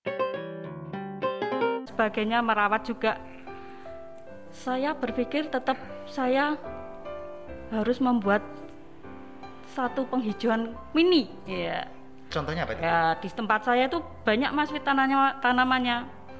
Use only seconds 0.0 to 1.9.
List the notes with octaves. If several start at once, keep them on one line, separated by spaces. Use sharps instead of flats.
G3 C#5
C5
E3 C#5
D2
G3
G3 C5
G#4
C4
A#4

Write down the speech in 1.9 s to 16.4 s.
sebagainya, merawat juga. Saya berpikir tetap saya harus membuat satu penghijauan mini. Ya, Contohnya apa itu? ya di tempat saya itu banyak mas tanahnya tanamannya.